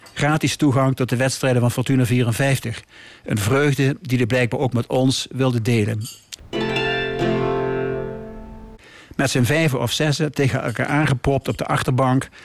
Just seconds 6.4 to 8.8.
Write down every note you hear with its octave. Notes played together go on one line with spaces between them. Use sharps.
C3 F3 A3 B5
A5
G5
F5 A5
C3 F3 A3